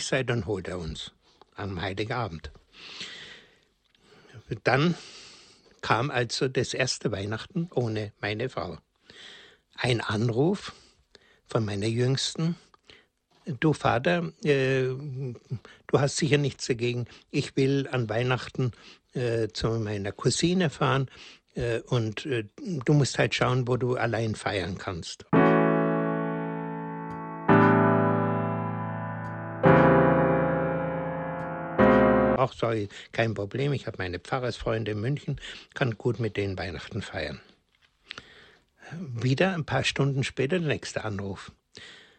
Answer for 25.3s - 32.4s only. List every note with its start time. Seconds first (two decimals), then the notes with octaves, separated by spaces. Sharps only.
25.33 E3 A3 C#4 F#4
27.48 A2 E3 G3 B3 D4
29.63 D#2 C#3 E3 G3 C4
31.78 C#2 B2 G#3 C4